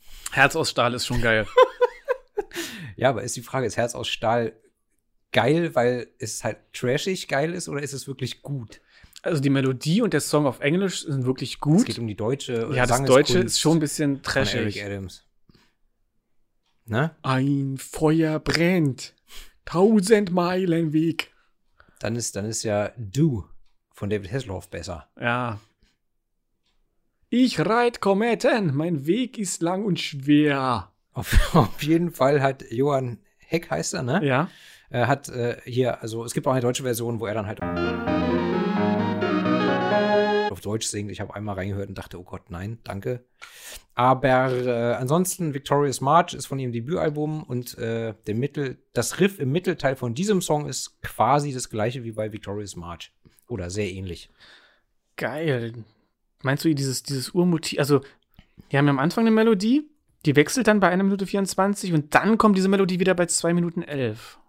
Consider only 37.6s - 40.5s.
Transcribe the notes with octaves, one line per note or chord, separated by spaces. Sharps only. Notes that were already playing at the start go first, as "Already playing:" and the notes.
F2
F4
A#3
F2 D#4
B3
F3
A#3
F#3 G#3
G#2
G#2 A#3
F#3 F4
D#4
B2 D#4
G#4
C#4 F#4
F#4
G#3 G#4
G#3